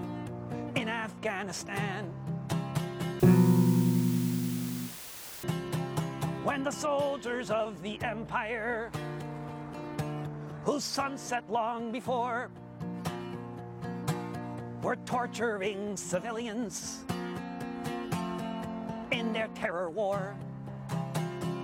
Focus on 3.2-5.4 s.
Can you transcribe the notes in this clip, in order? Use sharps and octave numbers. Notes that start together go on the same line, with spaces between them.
B2 F3 F#3